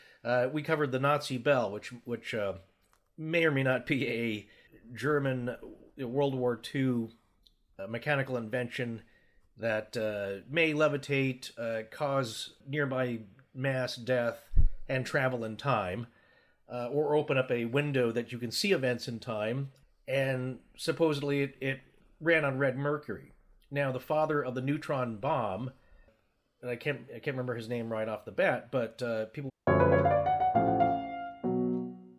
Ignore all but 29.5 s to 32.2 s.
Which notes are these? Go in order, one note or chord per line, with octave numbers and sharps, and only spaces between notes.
F#2 D3 F3 A3 C#5
B4
C#5
F5
D5
F#5
F#5
A1 A2 F3 A3 F5
F#5
F5
B2 F#3